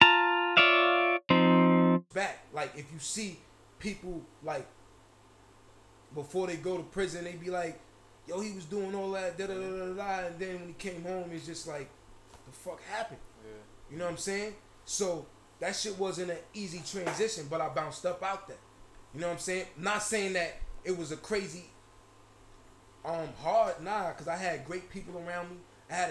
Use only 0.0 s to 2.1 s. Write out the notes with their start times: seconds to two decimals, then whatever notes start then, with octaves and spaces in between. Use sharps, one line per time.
0.01 F4 A5 A#5
0.57 F4 C#5 D5 E5 F5
1.30 F3 C4 D#4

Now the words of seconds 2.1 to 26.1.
back. Like if you see people like before they go to prison, they be like, "Yo, he was doing all that, da da da da da," and then when he came home, it's just like, "The fuck happened?" Yeah. You know what I'm saying? So that shit wasn't an easy transition, but I bounced up out there. You know what I'm saying? Not saying that it was a crazy um hard, nah, because I had great people around me. I had